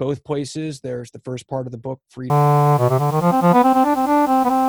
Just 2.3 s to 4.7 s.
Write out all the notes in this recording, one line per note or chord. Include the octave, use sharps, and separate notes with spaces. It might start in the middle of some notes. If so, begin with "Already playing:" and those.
Already playing: D3
B2
C3
D3
D#3
F3
C4
F3
B3
C4
C4
D4
C4
D4
C4
B3
C4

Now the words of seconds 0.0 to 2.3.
both places, there's the first part of the book free